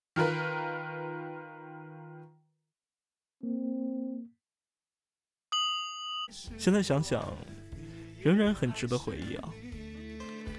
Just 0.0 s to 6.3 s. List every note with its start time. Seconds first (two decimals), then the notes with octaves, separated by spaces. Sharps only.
0.16 D#3 F4 A#4 B4
3.43 A#3 C4
5.52 D#6 F#7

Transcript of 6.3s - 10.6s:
现在想想，仍然很值得回忆啊。